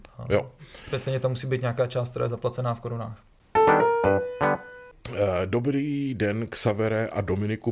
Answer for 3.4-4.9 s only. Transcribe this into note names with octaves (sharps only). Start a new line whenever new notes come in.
A4
D#3 G3 B3 D4
A#4
G2 B4
D3 G3 B3